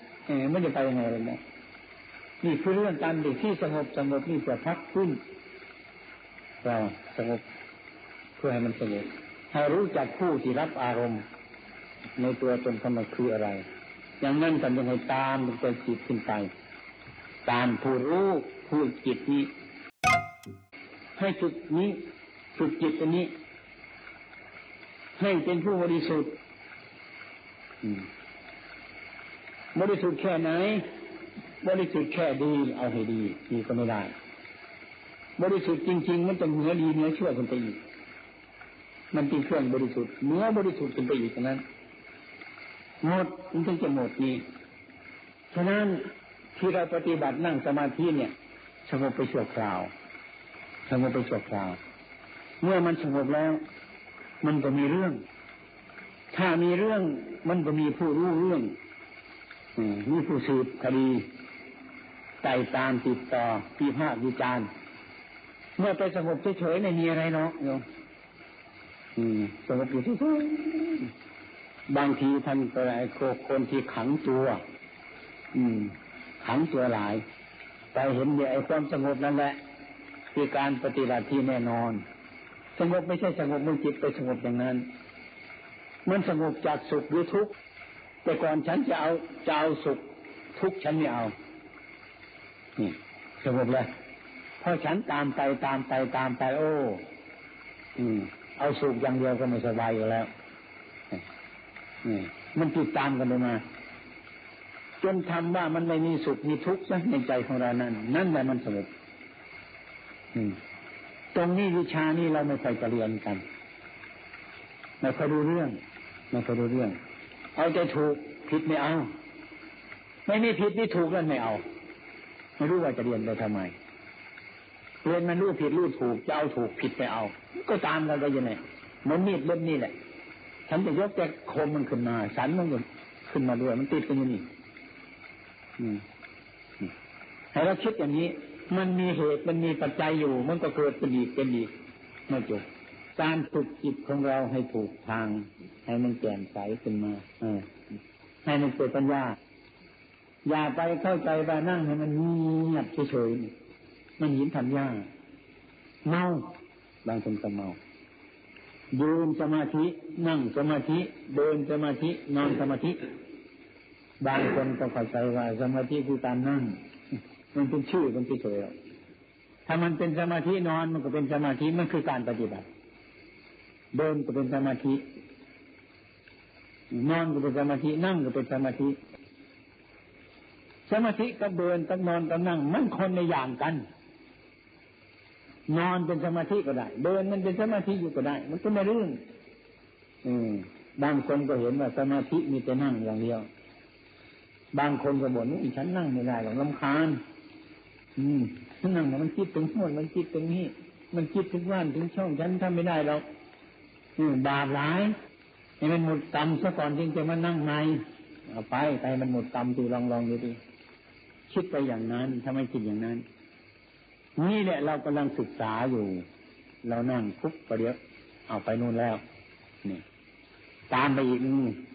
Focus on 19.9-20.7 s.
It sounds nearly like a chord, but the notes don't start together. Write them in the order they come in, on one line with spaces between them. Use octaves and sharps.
F#5 D#6 C6 F5